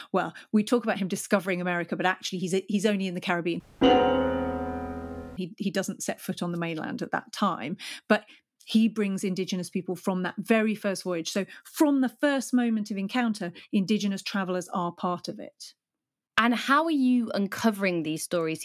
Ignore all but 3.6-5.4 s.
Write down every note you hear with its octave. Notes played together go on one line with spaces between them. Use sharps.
E1 B3 C4 F#5 F7 F#7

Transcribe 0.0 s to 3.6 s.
Well, we talk about him discovering America, but actually he's he's only in the Caribbean.